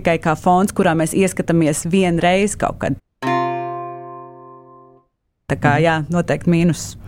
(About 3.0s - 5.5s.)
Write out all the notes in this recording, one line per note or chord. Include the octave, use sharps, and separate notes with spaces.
C3 F4